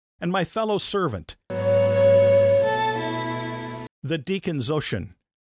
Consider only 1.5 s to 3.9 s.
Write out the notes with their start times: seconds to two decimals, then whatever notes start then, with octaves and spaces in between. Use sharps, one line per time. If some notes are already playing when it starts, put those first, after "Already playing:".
Already playing: G#2 F#3 B3
1.59 C#5
1.94 C#5
2.63 B2 A3 A4
2.98 E4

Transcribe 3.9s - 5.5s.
the deacon Zotion.